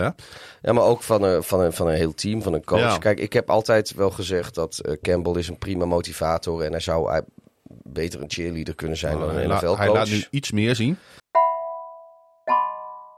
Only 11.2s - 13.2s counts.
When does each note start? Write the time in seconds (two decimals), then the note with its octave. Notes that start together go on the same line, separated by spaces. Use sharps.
11.35 E5 F#5 B5
12.47 D#5 F#5 A5 B5 C6 D6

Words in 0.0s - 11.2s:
Hè? Ja, maar ook van een, van een, van een heel team, van een coach. Ja. Kijk, ik heb altijd wel gezegd dat eh, Campbell is een prima motivator. En hij zou beter een cheerleader kunnen zijn dan hij, een NFL-coach. hij laat nu iets meer zien.